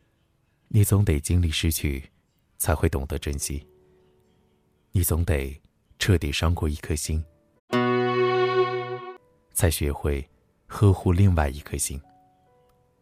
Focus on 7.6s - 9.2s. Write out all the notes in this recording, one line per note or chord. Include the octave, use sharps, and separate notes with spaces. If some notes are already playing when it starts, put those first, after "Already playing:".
B2 F#4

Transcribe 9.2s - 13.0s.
才学会呵护另外一颗心。